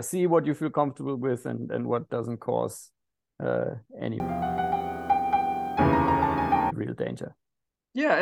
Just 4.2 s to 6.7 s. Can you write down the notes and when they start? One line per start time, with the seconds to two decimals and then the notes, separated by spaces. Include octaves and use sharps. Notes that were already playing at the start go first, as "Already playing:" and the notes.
Already playing: E2 C3 F3 G5
4.28 F5
4.42 F#5
4.58 F#5
4.72 G5
5.10 G5
5.33 G5
5.77 F1 D#2 C#3 E3 G#5
5.93 A#5
6.08 A#5
6.22 A5
6.38 G#5
6.52 G5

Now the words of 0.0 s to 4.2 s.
see what you feel comfortable with and, and what doesn't cause uh, any